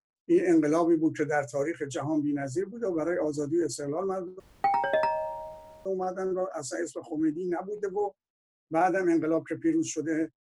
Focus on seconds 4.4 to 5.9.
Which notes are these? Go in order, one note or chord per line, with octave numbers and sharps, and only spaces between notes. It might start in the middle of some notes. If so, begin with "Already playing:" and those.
G5
A#5
C#5
D#5
A#5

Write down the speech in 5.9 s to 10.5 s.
اومدن و اصلا اسم خمینی نبوده و بعدم انقلاب که پیروز شده